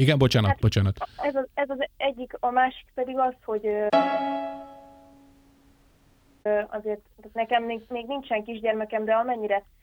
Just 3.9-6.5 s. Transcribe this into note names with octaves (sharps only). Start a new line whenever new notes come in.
C#4 E5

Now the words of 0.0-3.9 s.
Igen, bocsánat, Hát- bocsánat. Ez az, ez az egyik, a másik pedig az, hogy